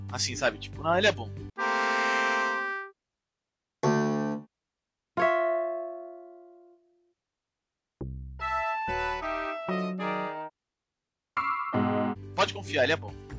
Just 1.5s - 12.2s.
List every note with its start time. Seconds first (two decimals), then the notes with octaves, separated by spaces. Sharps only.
1.59 A3 A#3 C4 G4
3.84 D2
5.17 F4 C#5 E5
8.01 C2
8.42 E5 A5
8.88 D#1 F#3 B4
9.22 D#4 G4 E5
9.69 D3 F3 F#3 D#5
10.00 D#3 G#4 D5
11.37 B5 C#6 D6 E6 F6 C7
11.73 G#2 B2 D#5 G5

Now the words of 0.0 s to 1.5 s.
Assim, sabe? Tipo, não, ele é bom.